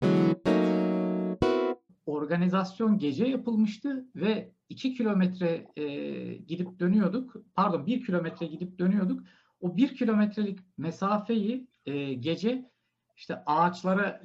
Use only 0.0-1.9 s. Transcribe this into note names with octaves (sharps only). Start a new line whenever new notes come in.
D3 E3 F#3 G#3 B3
F#3 A3 A#3 C#4 D#4
B3 C4 E4 F#4 A#4 B4